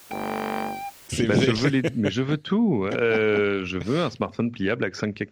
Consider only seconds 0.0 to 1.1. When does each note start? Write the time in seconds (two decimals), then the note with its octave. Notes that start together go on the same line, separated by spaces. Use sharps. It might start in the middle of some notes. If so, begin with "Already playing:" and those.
0.12 G1 A3 G5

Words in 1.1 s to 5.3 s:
C'est ben, je veux les, mais je veux tout. Euh, je veux un smartphone pliable avec cinq